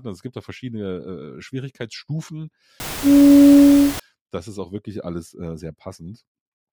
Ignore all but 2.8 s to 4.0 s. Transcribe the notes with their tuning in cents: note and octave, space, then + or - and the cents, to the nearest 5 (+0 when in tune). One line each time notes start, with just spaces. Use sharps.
C#4 +40